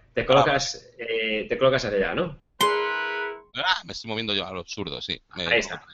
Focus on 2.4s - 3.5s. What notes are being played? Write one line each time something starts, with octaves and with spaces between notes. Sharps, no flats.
E4 G#4 A#4 B4 C6 C#7